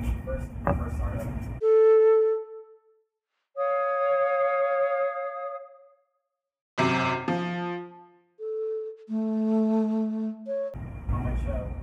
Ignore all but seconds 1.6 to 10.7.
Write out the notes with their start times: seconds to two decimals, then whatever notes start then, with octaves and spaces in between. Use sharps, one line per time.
1.61 A4
3.55 C#5 F5 D#6
6.78 G#1 F#2 C3
7.28 F3
8.40 A4
9.09 A3
10.47 C#5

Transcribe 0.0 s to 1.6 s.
first, first startup,